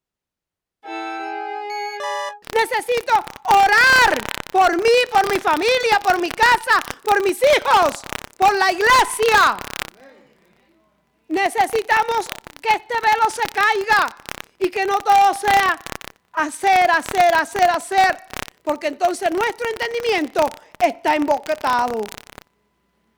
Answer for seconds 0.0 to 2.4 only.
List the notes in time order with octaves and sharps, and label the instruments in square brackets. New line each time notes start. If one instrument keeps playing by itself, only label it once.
[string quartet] E4 A4 E6 [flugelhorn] G5
[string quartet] G#4
[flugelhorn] G#5 [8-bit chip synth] C#7
[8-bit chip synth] D5 B5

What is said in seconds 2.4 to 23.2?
Necesito orar por mí, por mi familia, por mi casa, por mis hijos, por la iglesia. Necesitamos que este velo se caiga y que no todo sea hacer, hacer, hacer, hacer, porque entonces nuestro entendimiento está embocetado.